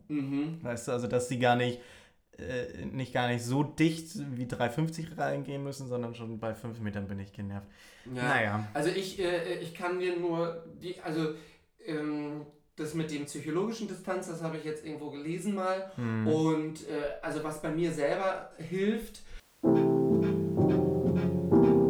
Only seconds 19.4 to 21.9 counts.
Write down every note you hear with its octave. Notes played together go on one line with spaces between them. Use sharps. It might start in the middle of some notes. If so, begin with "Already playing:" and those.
C3 E3 A3 C4 E4
G2 E3 A3
F2 C3 D#3 F#3
F#2 C#3 F3
E2 C3 E3 G3 A#3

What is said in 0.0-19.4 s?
Mhm. Weißt du, also dass sie gar nicht, äh, nicht gar nicht so dicht wie 3,50 reingehen müssen, sondern schon bei 5 Metern bin ich genervt. Ja. Naja. Also ich, äh, ich kann dir nur, die, also ähm, das mit dem psychologischen Distanz, das habe ich jetzt irgendwo gelesen mal. Hm. Und äh, also was bei mir selber hilft,